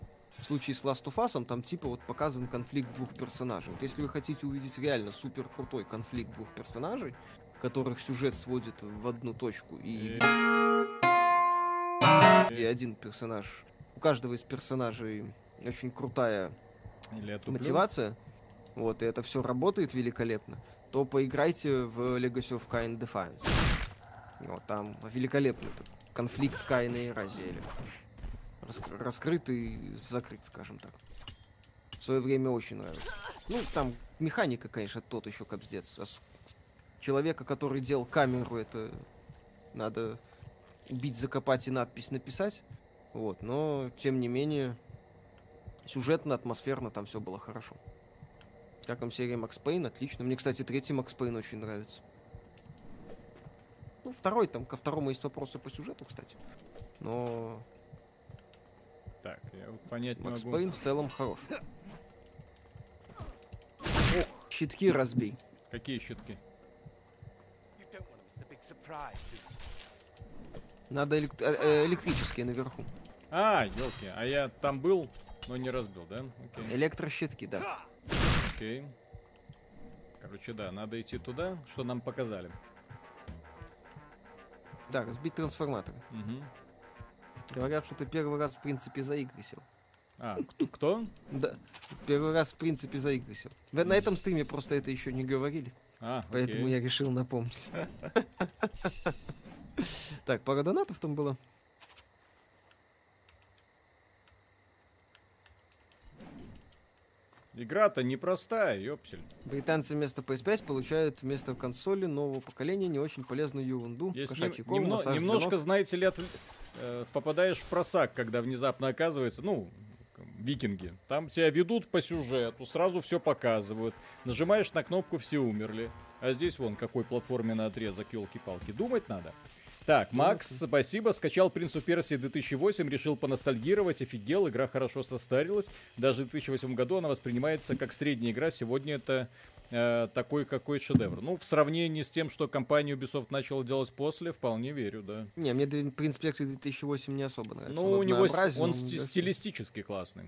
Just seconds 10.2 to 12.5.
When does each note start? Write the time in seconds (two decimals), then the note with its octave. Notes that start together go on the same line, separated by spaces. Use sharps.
10.21 A#3 G#4
11.03 F4
12.01 D#3 F#3 D4
12.21 F#3 G#3 C#4 E5